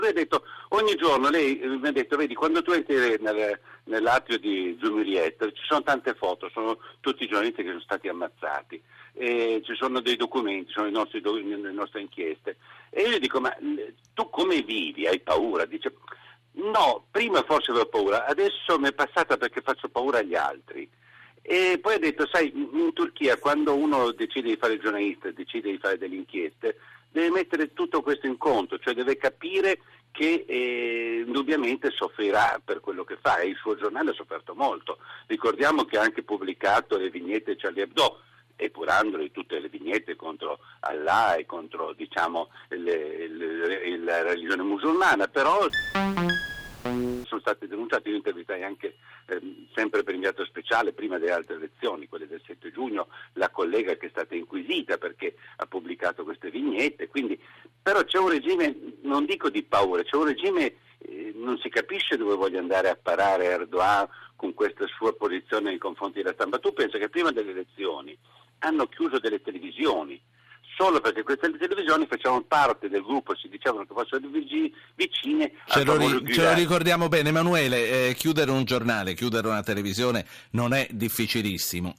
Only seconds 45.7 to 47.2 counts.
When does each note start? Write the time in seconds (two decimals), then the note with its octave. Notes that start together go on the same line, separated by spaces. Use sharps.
45.73 A6
45.95 G3
46.17 F3
46.29 G#6
46.85 B2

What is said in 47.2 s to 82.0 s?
sono state denunciate, io intervistai anche eh, sempre per inviato speciale prima delle altre elezioni, quelle del 7 giugno, la collega che è stata inquisita perché ha pubblicato queste vignette, quindi, però c'è un regime, non dico di paura, c'è un regime, eh, non si capisce dove voglia andare a parare Erdogan con questa sua posizione nei confronti della stampa. Tu pensi che prima delle elezioni hanno chiuso delle televisioni, solo perché queste televisioni facevano parte del gruppo, si dicevano che fossero vicine ce lo, ri- ce lo ricordiamo bene, Emanuele, eh, chiudere un giornale, chiudere una televisione non è difficilissimo.